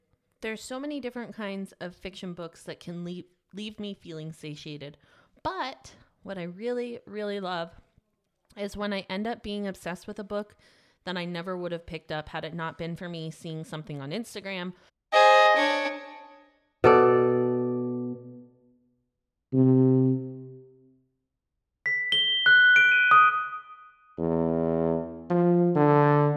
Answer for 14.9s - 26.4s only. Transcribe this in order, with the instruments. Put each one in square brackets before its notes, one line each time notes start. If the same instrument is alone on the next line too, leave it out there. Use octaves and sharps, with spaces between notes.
[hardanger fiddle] G#4 C5 [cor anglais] D#5
[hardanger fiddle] D4 C#5
[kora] B2 A4 D5
[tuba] C3
[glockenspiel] B6
G7
F#6
D7
D#7
D#6
[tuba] E2
F3
D3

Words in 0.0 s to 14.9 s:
There's so many different kinds of fiction books that can leave, leave me feeling satiated. But what I really, really love is when I end up being obsessed with a book that I never would have picked up had it not been for me seeing something on Instagram